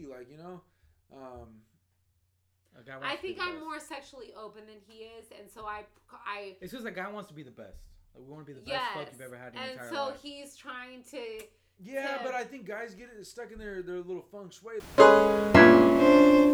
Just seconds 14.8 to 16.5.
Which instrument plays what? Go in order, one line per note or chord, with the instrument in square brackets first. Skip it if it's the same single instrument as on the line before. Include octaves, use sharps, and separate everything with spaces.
[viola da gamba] G#3 [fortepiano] C#4 G#4 B4 [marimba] A4 D#5 C6
[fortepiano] G2 A#2 [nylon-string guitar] C#4 E5 [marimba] F4 G#6
[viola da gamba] D4 C5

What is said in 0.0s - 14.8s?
Like you know, um, A guy wants I to be think I'm best. more sexually open than he is, and so I I It's just a guy wants to be the best. Like we want to be the best fuck you've ever had in your and entire so life. he's trying to yeah, To- but I think guys get it stuck in their their little feng shui